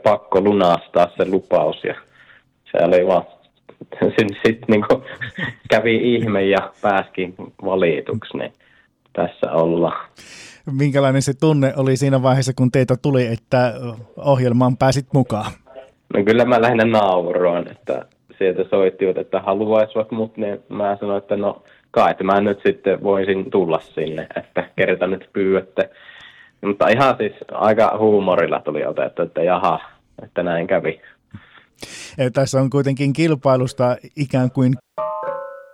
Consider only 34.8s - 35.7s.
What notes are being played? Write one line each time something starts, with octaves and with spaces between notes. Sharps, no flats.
D#5 A5 C6 D6 D#6
C5 C#5 E6 F#6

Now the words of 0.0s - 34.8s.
pakko lunastaa se lupaus ja se oli vaan sitten sit niinku kävi ihme ja pääskin valituksi, niin tässä ollaan. Minkälainen se tunne oli siinä vaiheessa, kun teitä tuli, että ohjelmaan pääsit mukaan? No kyllä mä lähinnä nauroin, että sieltä soittivat, että haluaisivat mut, niin mä sanoin, että no kai että mä nyt sitten voisin tulla sinne, että kerta nyt pyydätte. Mutta ihan siis aika huumorilla tuli otettu, että jaha, että näin kävi. Tässä on kuitenkin kilpailusta ikään kuin